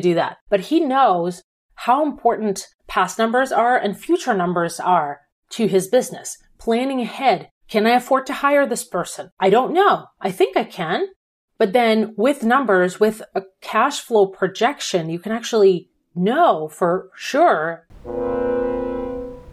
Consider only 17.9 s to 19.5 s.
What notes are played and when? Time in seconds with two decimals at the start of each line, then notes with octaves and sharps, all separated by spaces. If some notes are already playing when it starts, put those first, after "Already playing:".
18.07 A#2 C4 B4